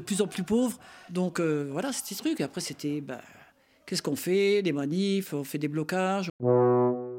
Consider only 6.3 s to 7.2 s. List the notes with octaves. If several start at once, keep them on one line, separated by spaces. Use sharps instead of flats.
B2